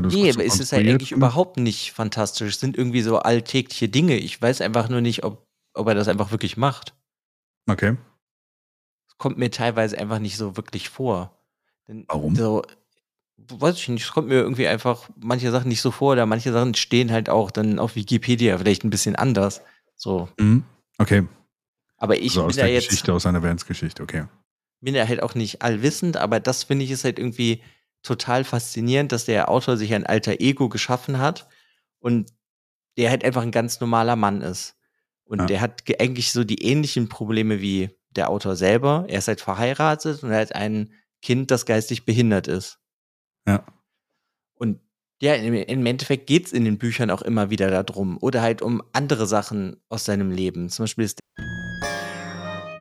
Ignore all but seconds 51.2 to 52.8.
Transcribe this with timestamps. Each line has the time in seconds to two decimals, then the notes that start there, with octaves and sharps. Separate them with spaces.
51.38 D1 A#1 G#6
51.82 G2 C#3 E3 F3 D5 D6 A#6
52.43 D#5